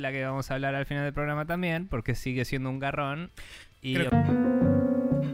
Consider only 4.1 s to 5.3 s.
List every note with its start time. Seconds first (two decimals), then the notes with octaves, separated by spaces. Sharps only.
4.11 G2 D3 F3 A#3
4.29 B3
4.44 C4
4.61 G2 D3 F3 C#4
5.11 D3 F3 C#4